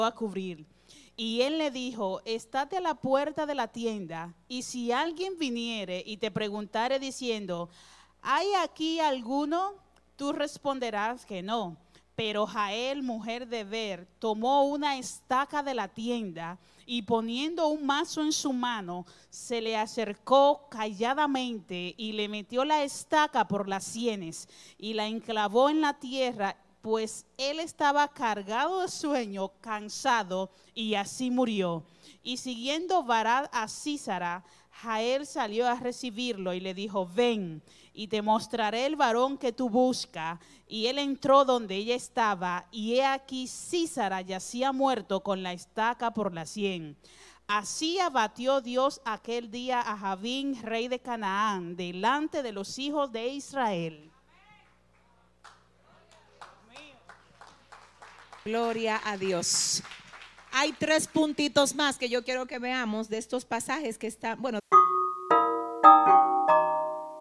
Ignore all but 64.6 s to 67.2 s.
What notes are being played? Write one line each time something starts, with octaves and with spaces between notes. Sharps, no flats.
F#4 C#6 D#6
E4 A#4 D5 F5 B5 E6
D#4 D5 G5 A#5 D#6 E6
C#4 F#4 G5 C#6
D#5 A#5 C6 D6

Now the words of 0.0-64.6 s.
a cubrir. Y él le dijo, estate a la puerta de la tienda, y si alguien viniere y te preguntare diciendo, ¿hay aquí alguno? Tú responderás que no. Pero Jael, mujer de Ver, tomó una estaca de la tienda y poniendo un mazo en su mano, se le acercó calladamente y le metió la estaca por las sienes y la enclavó en la tierra pues él estaba cargado de sueño, cansado, y así murió. Y siguiendo Barad a Císara, Jael salió a recibirlo y le dijo, ven, y te mostraré el varón que tú buscas. Y él entró donde ella estaba, y he aquí Císara yacía muerto con la estaca por la sien. Así abatió Dios aquel día a Javín, rey de Canaán, delante de los hijos de Israel. Gloria a Dios. Hay tres puntitos más que yo quiero que veamos de estos pasajes que están, bueno,